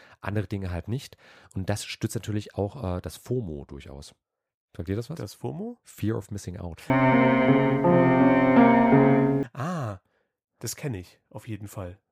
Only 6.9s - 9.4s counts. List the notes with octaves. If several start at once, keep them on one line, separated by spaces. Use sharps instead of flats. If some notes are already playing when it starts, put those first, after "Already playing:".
Already playing: C3 C#4
A#3
C#3
C3 F3
C#4
A#3
C#3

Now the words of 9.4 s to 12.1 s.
Ah, das kenne ich auf jeden Fall.